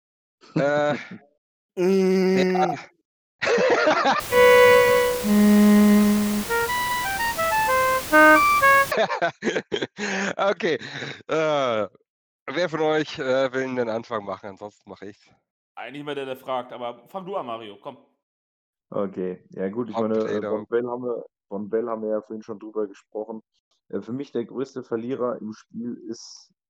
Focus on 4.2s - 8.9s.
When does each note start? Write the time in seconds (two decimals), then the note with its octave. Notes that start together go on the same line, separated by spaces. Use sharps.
4.33 B4 C#5
5.25 G#3
6.50 A#4
6.68 B5
6.90 B5
7.05 G5
7.19 A#5
7.38 E5
7.51 A5
7.68 C5
8.13 D#4
8.35 D6
8.62 C#5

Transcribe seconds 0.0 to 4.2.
äh, ja.